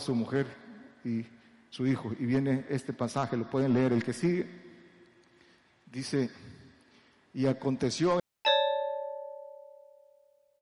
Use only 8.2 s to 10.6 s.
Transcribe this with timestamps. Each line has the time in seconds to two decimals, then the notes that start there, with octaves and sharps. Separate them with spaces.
8.45 C#5 D5 A5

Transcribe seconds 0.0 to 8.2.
a su mujer y su hijo. Y viene este pasaje, lo pueden leer, el que sigue, dice, y aconteció